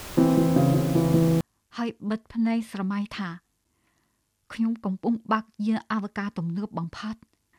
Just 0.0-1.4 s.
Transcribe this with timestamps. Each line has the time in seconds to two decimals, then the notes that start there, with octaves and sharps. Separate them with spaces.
0.17 E3 C4
0.37 E3
0.56 C#3
0.75 C#3
0.95 E3
1.14 E3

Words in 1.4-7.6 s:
ហើយបិទភ្នែកស្រមៃថាខ្ញុំកំពុងបាក់យានអវកាសទំនើបបំផុត